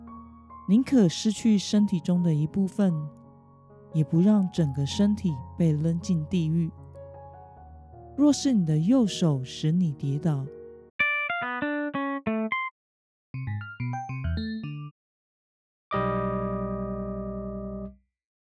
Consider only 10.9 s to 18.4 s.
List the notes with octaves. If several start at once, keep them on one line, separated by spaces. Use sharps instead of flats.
D5
F5
B3
D4
C#4
A3
C6
C3
G#2
F6
B2
G5
C3
E2
A3
D3
B1 G3 D#5 D6